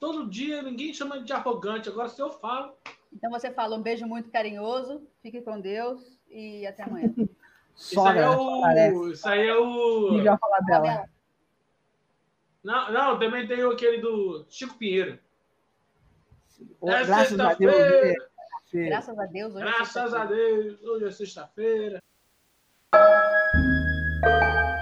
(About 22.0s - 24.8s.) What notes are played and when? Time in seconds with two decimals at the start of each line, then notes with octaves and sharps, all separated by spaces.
22.93 D#5 G#5 E6 G#6
23.54 D#2 G3 C4
24.23 A4 F5 G6
24.42 G#5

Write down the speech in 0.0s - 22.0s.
todo dia, ninguém chama de arrogante. Agora, se eu falo. Então você fala um beijo muito carinhoso, fique com Deus e até amanhã. Isso aí é o. Isso aí é o. Já falar dela. Não, não, também tem aquele do Chico Pinheiro. É graças a Deus. Graças a Deus. Hoje é Graças é a Deus, hoje é sexta-feira.